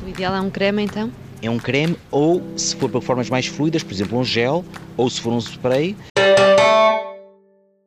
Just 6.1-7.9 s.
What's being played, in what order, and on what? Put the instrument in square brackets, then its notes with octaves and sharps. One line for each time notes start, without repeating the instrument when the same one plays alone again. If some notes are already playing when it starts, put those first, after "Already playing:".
[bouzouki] G3
G3
A3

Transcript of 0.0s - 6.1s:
O ideal é um creme então? É um creme ou, se for para formas mais fluidas, por exemplo, um gel ou se for um spray,